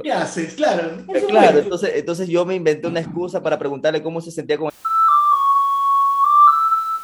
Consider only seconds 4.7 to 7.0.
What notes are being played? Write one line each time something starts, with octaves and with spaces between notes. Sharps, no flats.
E6
D6
C#6
C#6
D6
E6
E6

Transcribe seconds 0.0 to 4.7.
¿Qué haces? Claro. Eh, claro, entonces, entonces yo me inventé una excusa para preguntarle cómo se sentía con